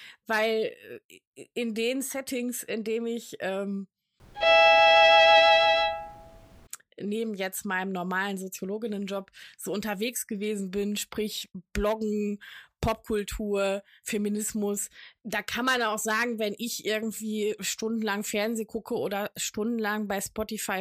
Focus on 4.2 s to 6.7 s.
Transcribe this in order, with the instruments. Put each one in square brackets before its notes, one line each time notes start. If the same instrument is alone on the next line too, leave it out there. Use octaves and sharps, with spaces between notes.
[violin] E5 G#5